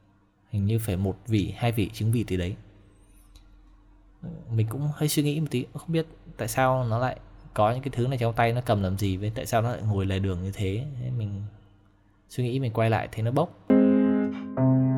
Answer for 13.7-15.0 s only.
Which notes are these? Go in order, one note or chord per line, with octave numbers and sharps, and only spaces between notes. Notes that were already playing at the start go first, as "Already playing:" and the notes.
Already playing: G#3 C4
C3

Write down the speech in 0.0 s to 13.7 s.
Hình như phải một vị, hai vị trứng vịt thì đấy. Mình cũng hơi suy nghĩ một tí, không biết tại sao nó lại có những cái thứ này trong tay, nó cầm làm gì, với tại sao nó lại ngồi lề đường như thế mình suy nghĩ mình quay lại thấy nó bốc.